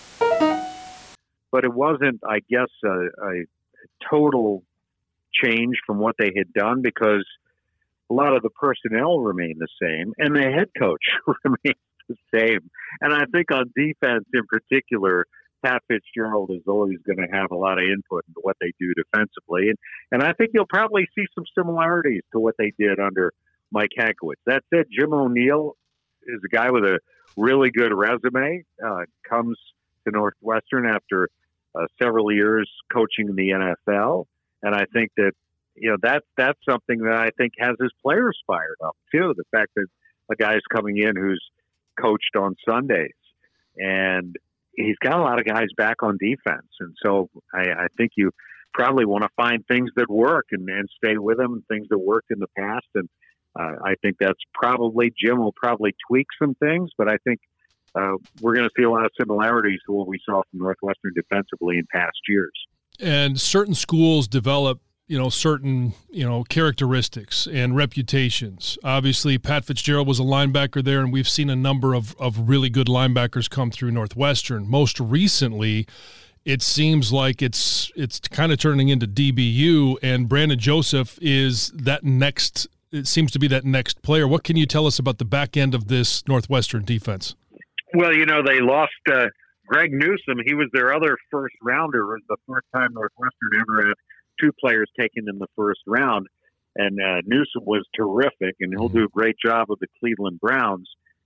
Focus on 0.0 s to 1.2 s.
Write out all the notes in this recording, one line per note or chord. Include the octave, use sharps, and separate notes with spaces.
A#4
E5
D#4
F#5